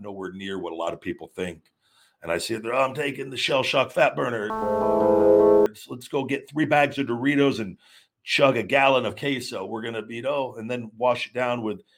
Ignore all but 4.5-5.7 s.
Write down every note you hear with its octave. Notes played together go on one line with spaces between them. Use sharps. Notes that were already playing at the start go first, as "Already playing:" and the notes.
Already playing: A3
G#2
E3
G#2
G#2
A3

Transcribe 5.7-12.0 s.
It's, let's go get three bags of Doritos and chug a gallon of queso. We're gonna beat oh, and then wash it down with